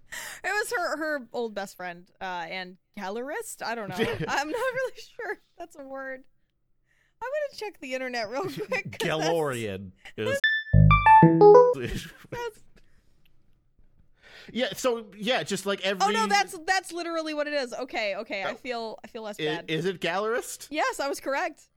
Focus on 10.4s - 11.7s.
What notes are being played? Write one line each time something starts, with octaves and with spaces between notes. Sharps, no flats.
A6
G#1
D6
A5
E3
G#4
B4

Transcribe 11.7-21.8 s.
That's, that's- yeah. So yeah, just like every. oh no, that's that's literally what it is. Okay, okay. I feel I feel less I- bad. Is it gallerist? yes, I was correct.